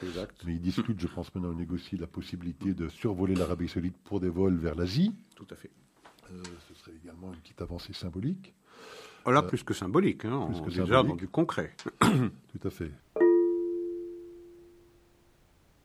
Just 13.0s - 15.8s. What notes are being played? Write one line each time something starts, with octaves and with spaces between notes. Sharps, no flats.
F4 A4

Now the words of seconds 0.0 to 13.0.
Exact. Mais ils discutent, je pense maintenant, on négocie la possibilité de survoler l'Arabie saoudite pour des vols vers l'Asie. Tout à fait. Euh, ce serait également une petite avancée symbolique. Là, euh, plus que symbolique, hein, on est déjà dans du concret. Tout à fait.